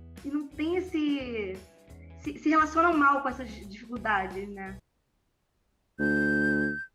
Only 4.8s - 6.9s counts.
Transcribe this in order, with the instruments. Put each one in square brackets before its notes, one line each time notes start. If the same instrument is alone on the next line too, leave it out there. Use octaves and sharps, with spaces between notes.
[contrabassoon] D2 [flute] G6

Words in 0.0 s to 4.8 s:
e não tem esse... Se, se relacionam mal com essas dificuldades, né?